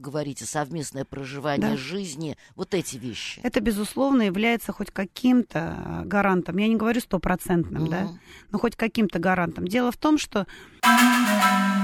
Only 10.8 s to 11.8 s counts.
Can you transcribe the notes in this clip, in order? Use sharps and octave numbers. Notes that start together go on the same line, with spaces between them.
A#3 F#5 B5 E6 G6
B3
B3
G#3
G3 F#5 B5 E6 G6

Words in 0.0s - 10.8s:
говорите, совместное проживание да. жизни, вот эти вещи. Это, безусловно, является хоть каким-то гарантом. Я не говорю стопроцентным, угу. да, но хоть каким-то гарантом. Дело в том, что